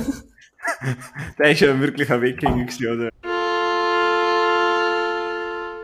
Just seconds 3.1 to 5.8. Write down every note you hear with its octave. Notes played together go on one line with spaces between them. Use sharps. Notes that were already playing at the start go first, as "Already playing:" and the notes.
F4 A4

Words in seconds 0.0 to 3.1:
Der ist ja wirklich ein Wikinger gewesen, oder?